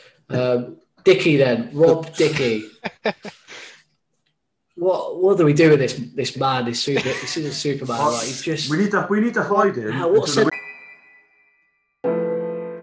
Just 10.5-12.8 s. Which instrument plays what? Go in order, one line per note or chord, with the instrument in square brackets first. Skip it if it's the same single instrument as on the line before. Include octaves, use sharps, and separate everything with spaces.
[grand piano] B6 D7 D#7
[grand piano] F3 A3 E4 [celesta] B4